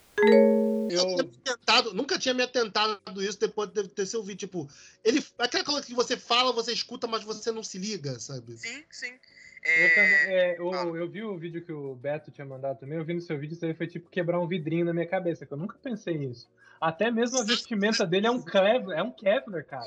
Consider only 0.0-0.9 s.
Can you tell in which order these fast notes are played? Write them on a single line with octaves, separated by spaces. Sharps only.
G#4 A3 A#4 C#5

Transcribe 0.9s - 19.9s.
Eu nunca, tinha me atentado, nunca tinha me atentado isso depois de ter seu vídeo. Tipo, ele, aquela coisa que você fala, você escuta, mas você não se liga, sabe? Sim, sim. Eu, É, também- é, eu- fala. eu vi o vídeo que o Beto tinha mandado também. Eu vi no seu vídeo, isso aí foi tipo quebrar um vidrinho na minha cabeça, que eu nunca pensei nisso. Até mesmo a vestimenta dele é um Kevlar, é um Kevlar, cara.